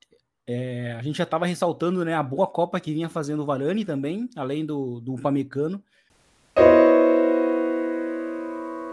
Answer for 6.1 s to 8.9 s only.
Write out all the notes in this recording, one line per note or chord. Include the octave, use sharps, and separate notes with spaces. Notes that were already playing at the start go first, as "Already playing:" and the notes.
B3 E4 F#4 C5 C#5 D#5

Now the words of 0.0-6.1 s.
é, a gente já estava ressaltando né, a boa Copa que vinha fazendo o Varane também, além do, do Pamecano.